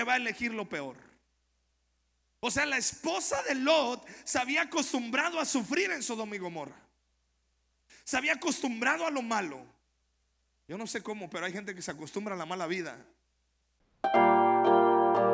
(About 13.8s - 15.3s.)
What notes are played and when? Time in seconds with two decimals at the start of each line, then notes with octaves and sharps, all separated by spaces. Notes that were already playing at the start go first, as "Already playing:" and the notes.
14.04 G5
14.14 A#2 G3 A#3 F5
14.64 A#2 G3 A#3 G5
15.15 A#2 G3 A#3